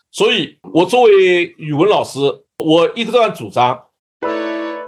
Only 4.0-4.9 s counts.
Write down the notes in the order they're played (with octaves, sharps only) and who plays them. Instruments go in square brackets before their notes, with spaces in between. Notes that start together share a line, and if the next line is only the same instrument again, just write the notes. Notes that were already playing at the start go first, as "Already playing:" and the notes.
[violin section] A3 D#4 C#5 [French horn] E4 [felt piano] B4 B5 E6 [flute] D5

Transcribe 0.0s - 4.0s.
所以，我作为语文老师。我一直这样主张，